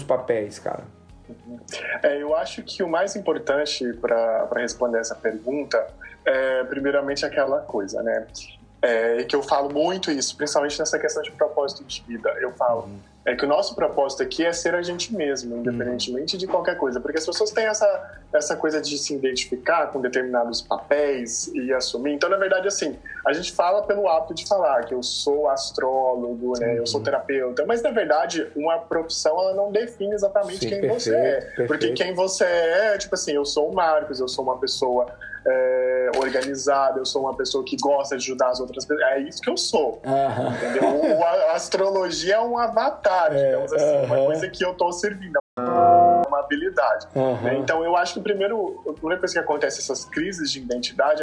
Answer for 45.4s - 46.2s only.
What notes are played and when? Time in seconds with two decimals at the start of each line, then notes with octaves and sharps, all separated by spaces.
45.57 B2
45.66 F3
45.75 G#2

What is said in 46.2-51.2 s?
uma habilidade. Né? Então eu acho que o primeiro, a primeira coisa que acontece essas crises de identidade